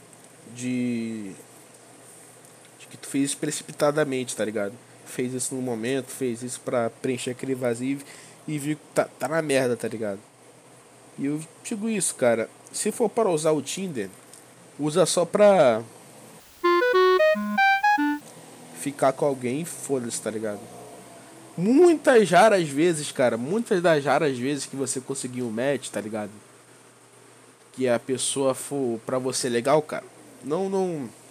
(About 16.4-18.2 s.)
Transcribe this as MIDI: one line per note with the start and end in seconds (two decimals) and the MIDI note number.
16.65 16.77 65
16.81 16.89 71
16.94 17.15 66
17.19 17.35 75
17.36 17.54 56
17.58 17.76 79
17.84 17.95 80
17.98 18.13 62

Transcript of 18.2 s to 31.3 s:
ficar com alguém foda-se, tá ligado? Muitas raras vezes, cara, muitas das raras vezes que você conseguiu um match, tá ligado? Que a pessoa for pra você legal, cara, não não